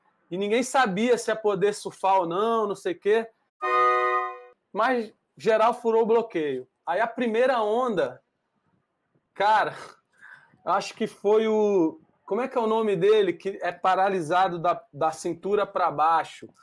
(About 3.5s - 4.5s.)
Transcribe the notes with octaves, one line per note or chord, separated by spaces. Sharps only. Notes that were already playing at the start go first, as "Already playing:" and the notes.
F#4 B4 D#5 C6 D#6